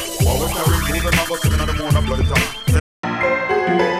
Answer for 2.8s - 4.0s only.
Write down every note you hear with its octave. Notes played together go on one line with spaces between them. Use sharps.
A#1
C5 C7
F#4 G#4
F3
A4 B4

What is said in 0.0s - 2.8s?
While we carry move them a go singing on the moon a bloody tongue Say